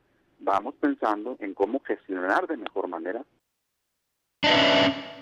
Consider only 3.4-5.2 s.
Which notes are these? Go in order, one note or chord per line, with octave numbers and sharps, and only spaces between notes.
C#4 D4 B4 D#5 E5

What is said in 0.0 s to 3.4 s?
Vamos pensando en cómo gestionar de mejor manera